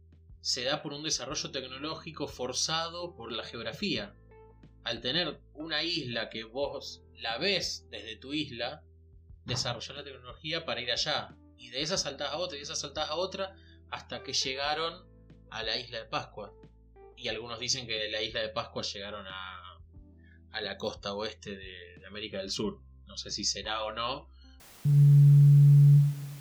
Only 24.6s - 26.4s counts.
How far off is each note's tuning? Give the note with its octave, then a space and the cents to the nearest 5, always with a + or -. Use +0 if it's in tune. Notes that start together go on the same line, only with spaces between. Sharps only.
D3 -45